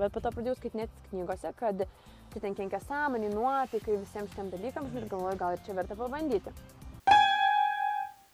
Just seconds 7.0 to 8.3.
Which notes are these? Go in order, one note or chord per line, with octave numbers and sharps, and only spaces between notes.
G5 G#5